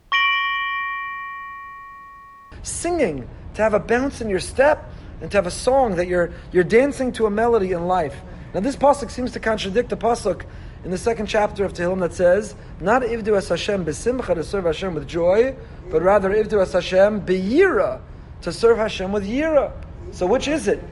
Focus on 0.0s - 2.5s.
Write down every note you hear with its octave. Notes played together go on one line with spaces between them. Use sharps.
C#6 A#6 D7 F#7